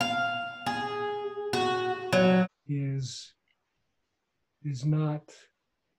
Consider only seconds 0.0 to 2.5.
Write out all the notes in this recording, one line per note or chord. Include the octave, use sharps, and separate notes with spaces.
F5
G#4
F#4
F#3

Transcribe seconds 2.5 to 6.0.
is is not,